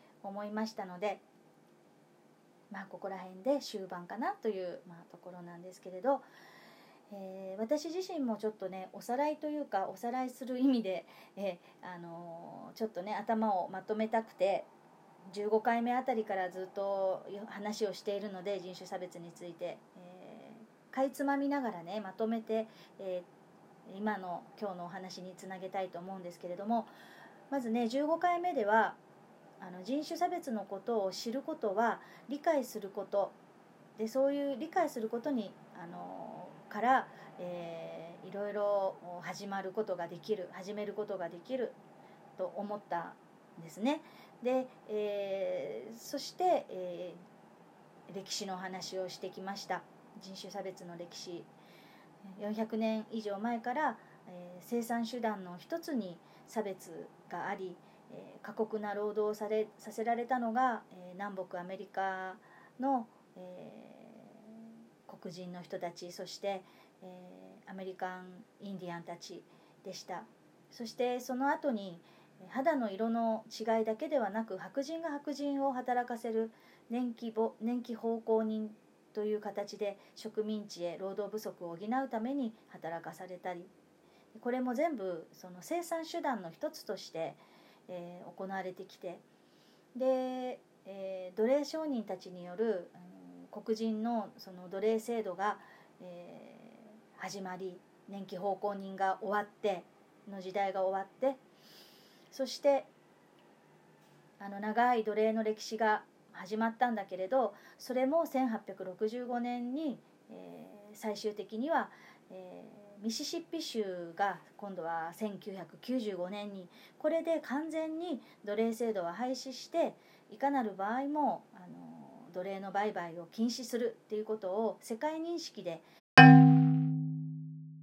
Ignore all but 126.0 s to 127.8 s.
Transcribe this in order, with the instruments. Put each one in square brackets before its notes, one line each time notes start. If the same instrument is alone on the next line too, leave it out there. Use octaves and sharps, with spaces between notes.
[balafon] D#3 C4 F#5 G5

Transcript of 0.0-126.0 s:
思いましたのでまあここら辺で終盤かなという、まあ、ところなんですけれど、えー、私自身もちょっとねおさらいというかおさらいする意味で、え、あのちょっとね頭をまとめたくて 15回目あたりからずっと話をしているので人種差別について、えー、かいつまみながらねまとめて、え、今の今日のお話につなげたいと思うんですけれども まずね15回目では あの人種差別のことを知ることは理解すること。でそういう理解することにあのから、えー、いろいろ始まることができる始めることができると思ったんですね。で、えー、そして、えー、歴史の話をしてきました。人種差別の歴史。400年以上前から、えー、生産手段の一つに差別があり、えー、過酷な労働をされさせられたのが、えー、南北アメリカの、えー、黒人の人たちそして、えー、アメリカンインディアンたちでした。そしてその後に肌の色の違いだけではなく白人が白人を働かせる年季年季奉公人という形で植民地へ労働不足を補うために働かされたりこれも全部その生産手段の一つとして、えー、行われてきてで、えー、奴隷商人たちによる、うん、黒人のその奴隷制度が、えー、始まり年季奉公人が終わっての時代が終わってそしてあの長い奴隷の歴史が 始まったんだけれどそれも1865年に、えー、最終的には、えー、ミシシッピ州が今度は1995年に これで完全に奴隷制度は廃止していかなる場合もあの奴隷の売買を禁止するっていうことを世界認識で、